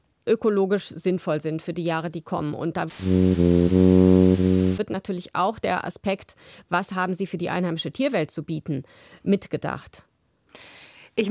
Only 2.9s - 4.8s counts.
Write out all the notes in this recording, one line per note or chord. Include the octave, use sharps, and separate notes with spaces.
F#2
F2
F#2
F#2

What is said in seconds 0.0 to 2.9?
ökologisch sinnvoll sind für die Jahre, die kommen. Und da